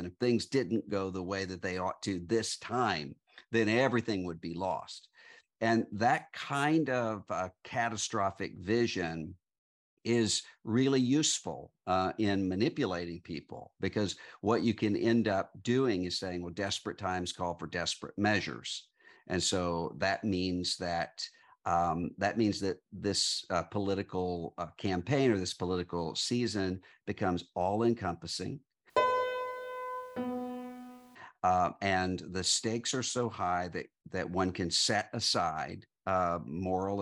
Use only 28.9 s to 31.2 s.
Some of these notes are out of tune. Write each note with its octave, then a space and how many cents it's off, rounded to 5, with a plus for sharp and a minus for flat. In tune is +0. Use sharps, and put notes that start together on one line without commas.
B4 +35
B3 +10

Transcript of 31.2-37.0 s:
Uh, and the stakes are so high that, that one can set aside uh, moral